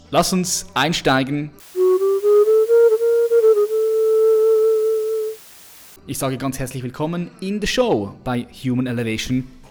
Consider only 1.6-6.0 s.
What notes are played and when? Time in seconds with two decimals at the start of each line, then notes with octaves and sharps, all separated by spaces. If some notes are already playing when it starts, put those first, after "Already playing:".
1.76 F#4
1.99 G4
2.22 G#4
2.46 A4
2.68 A#4
2.90 A4
2.99 A#4
3.30 A#4
3.42 A4
3.55 G#4
3.69 A4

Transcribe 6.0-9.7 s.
Ich sage ganz herzlich willkommen in der Show bei Human Elevation,